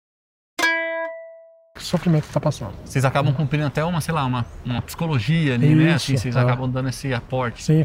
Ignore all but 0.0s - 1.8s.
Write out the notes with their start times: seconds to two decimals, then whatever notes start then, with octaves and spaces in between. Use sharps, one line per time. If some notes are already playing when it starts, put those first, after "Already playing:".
0.59 F4
0.63 E4